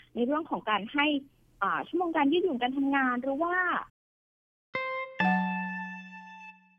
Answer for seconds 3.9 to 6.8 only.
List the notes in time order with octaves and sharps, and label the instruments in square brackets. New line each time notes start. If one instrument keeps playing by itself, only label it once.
[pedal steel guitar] C5
[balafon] F#3 F#5 [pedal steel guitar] A5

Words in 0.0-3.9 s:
ในเรื่องของการให้ชั่วโมงการยืดหยุ่นการทำงานหรือว่า